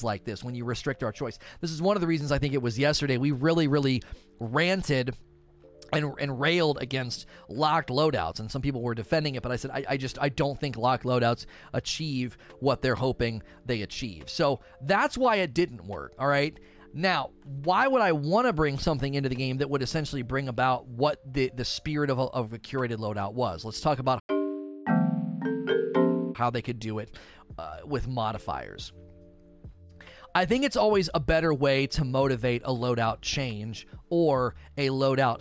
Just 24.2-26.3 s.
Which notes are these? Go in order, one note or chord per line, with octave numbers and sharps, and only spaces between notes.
D4 G4 D#5
D#3 F3 G3 A3 B3
C4 A4
G4 A4 A#4
F3 B3 C#4 G4 C5 C6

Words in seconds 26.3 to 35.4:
how they could do it uh, with modifiers I think it's always a better way to motivate a loadout change or a loadout